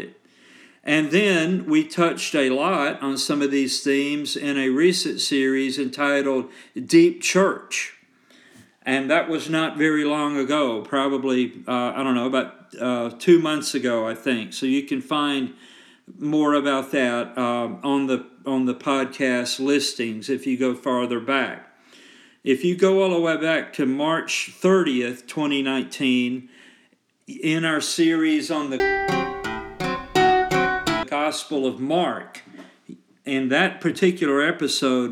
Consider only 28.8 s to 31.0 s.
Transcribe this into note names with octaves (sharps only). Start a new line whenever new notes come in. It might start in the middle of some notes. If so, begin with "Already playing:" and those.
Already playing: G4
F#3 C4
A2
F#3 C4
A2 F#4
F#3 C4 F#4
A2 E4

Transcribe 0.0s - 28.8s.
it. And then we touched a lot on some of these themes in a recent series entitled Deep Church. And that was not very long ago, probably, uh, I don't know, about uh, two months ago, I think. So you can find more about that uh, on, the, on the podcast listings if you go farther back. If you go all the way back to March 30th, 2019, in our series on the